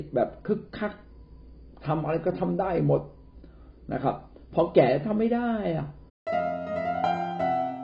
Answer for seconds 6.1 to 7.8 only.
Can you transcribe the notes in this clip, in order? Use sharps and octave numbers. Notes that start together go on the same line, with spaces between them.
E5
F2 D#5 F5
F2 D#5
E5
F5
F#5
F3 F5 G5
C3 E5 F#5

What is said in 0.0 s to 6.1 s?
แบบคึกคักทำอะไรก็ทำได้หมดนะครับพอแก่ทำไม่ได้อะ